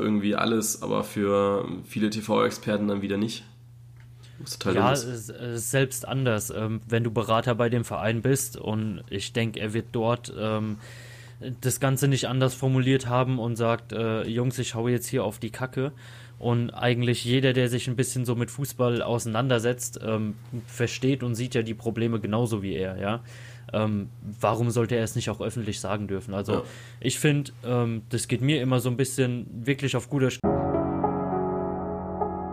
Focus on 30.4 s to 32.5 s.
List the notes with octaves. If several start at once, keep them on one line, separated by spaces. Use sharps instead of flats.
F#1 E2 C#3 F#3 E4
E4
G#4
F#4
G#4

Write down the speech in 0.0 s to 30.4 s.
irgendwie alles, aber für viele TV-Experten dann wieder nicht ja, ist selbst anders. Ähm, wenn du Berater bei dem Verein bist und ich denke, er wird dort ähm, das Ganze nicht anders formuliert haben und sagt, äh, Jungs, ich hau jetzt hier auf die Kacke. Und eigentlich jeder, der sich ein bisschen so mit Fußball auseinandersetzt, ähm, versteht und sieht ja die Probleme genauso wie er, ja. Ähm, warum sollte er es nicht auch öffentlich sagen dürfen? Also ja. ich finde, ähm, das geht mir immer so ein bisschen, wirklich auf gut Deutsch